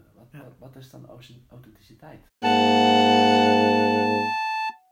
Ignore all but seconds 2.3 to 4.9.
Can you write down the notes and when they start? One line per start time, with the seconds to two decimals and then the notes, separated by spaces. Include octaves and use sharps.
2.44 G#2 A#3 F#5 A5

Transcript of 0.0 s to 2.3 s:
wat, Ja. wat, wat is dan authent- authenticiteit?